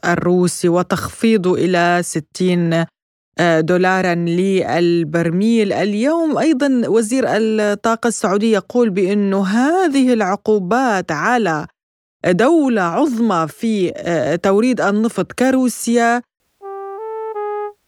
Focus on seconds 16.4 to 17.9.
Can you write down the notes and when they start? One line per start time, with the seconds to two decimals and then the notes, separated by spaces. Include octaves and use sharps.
16.63 G4
16.98 A4
17.34 G#4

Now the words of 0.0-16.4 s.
الروسي وتخفيضه إلى 60 دولارا للبرميل. اليوم أيضا وزير الطاقة السعودي يقول بأنه هذه العقوبات على دولة عظمى في توريد النفط كروسيا